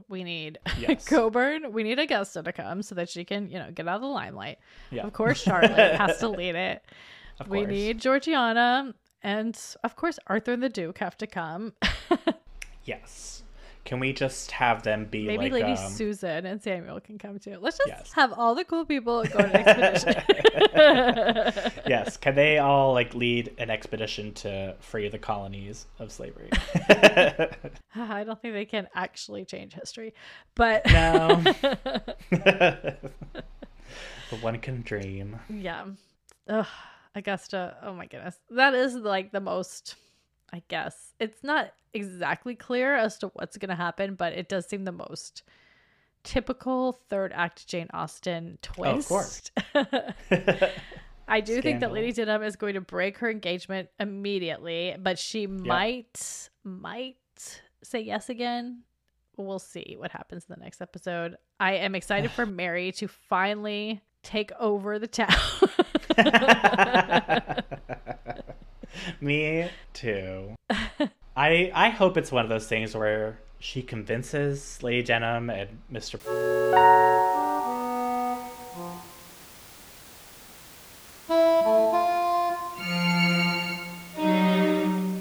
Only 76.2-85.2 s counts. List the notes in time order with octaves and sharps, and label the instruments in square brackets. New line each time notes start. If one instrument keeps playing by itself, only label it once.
[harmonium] B2 A4 C#5
[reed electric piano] F#5 A#5
[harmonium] D4 G4
B3
F3
[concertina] E4
A3
F4
[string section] F3 F6 C#7
F#3 G3 D#4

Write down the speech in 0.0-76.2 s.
We need yes. Colbourne. We need Augusta to come so that she can, you know, get out of the limelight. Yeah. Of course, Charlotte has to lead it. Of we need Georgiana. And of course, Arthur and the Duke have to come. yes. Can we just have them be maybe like, Lady um... Susan and Samuel can come too? Let's just yes. have all the cool people go on an expedition. yes, can they all like lead an expedition to free the colonies of slavery? I don't think they can actually change history, but no. but one can dream. Yeah. Ugh, Augusta. Oh my goodness, that is like the most I guess. It's not exactly clear as to what's going to happen, but it does seem the most typical third act Jane Austen twist. Oh, of course. I do Scandal. think that Lady Denham is going to break her engagement immediately, but she yep. might might say yes again. We'll see what happens in the next episode. I am excited for Mary to finally take over the town. Me too. I I hope it's one of those things where she convinces Lady Denham and Mr.